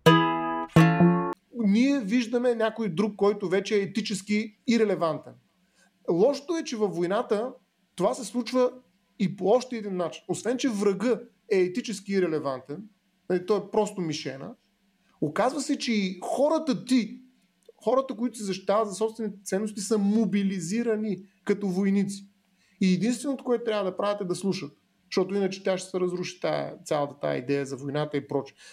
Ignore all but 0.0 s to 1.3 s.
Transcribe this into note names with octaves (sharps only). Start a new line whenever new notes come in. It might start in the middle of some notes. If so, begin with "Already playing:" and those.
E3 B3 E4 G#4
E3 A3 C#4 F4
F3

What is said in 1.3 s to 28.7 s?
Ние виждаме някой друг, който вече е етически ирелевантен. Лошото е, че във войната това се случва и по още един начин. Освен, че врага е етически ирелевантен, нали, той е просто мишена, Оказва се, че и хората ти, хората, които се защитават за собствените ценности, са мобилизирани като войници. И единственото, което трябва да правят е да слушат. Защото иначе тя ще се разруши тая, цялата тази идея за войната и прочее.